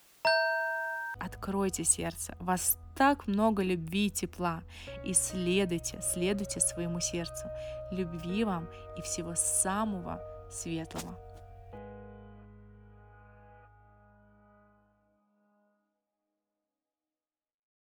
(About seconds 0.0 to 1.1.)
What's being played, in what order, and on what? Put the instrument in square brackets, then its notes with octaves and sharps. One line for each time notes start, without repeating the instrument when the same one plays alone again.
[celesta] E5 [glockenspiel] A#5 G6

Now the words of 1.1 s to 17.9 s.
Откройте сердце. Вас так много любви и тепла. И следуйте, следуйте своему сердцу. Любви вам и всего самого светлого.